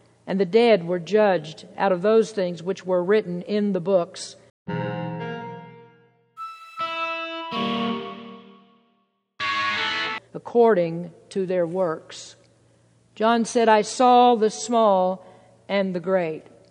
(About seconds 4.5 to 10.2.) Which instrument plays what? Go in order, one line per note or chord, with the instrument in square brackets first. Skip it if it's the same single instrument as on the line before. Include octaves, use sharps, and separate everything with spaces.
[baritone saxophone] G#2 [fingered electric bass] B2 E3 F#3
[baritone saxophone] A#3
[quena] E6
[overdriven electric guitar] E4
[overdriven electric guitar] G3 A#3 [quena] C#6
[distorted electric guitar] G#3 D#4 [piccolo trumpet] C#6
[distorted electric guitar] E3 B3 [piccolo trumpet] A4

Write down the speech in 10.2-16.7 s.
according to their works. John said, I saw the small and the great.